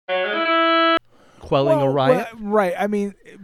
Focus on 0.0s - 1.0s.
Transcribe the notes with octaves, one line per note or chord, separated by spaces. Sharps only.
F#3
G#3
E4
E4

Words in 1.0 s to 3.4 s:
quelling a riot. well, right. I mean,